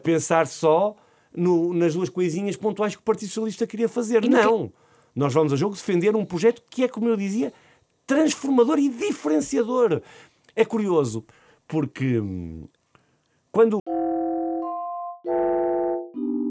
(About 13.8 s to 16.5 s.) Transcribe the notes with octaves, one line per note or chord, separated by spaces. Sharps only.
E4 C5 F5 F#5
F5 C6
F4 A4 B4 E5 G5 A5
B3 D4 D#4 G4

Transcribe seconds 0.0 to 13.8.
pensar só no, nas duas coisinhas pontuais que o Partido Socialista queria fazer. Não! Que... Nós vamos a jogo defender um projeto que é, como eu dizia, transformador e diferenciador. É curioso, porque hum, quando